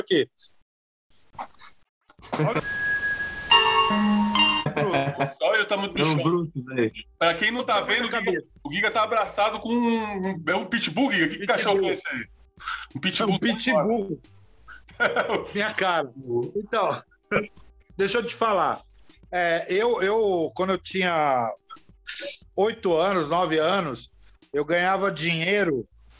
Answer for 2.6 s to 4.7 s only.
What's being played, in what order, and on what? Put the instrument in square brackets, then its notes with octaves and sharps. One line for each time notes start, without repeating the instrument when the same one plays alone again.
[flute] G#6
[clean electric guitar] G4 A4 A#5 [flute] C#6
[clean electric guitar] G#3 [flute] A#5
[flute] D#4 [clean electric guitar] A#5 C6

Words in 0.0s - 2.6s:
aqui. Olha